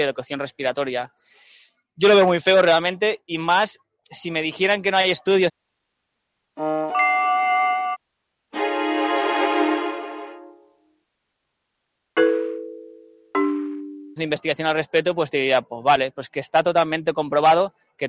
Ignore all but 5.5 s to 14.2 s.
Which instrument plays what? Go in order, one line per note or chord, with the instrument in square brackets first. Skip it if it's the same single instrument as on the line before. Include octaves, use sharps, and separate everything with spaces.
[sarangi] D#3
[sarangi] F#5 [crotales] D6 C7
[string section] D#4 F4 G#4 A4 C#5
[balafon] E4 A4 B4
D4 G4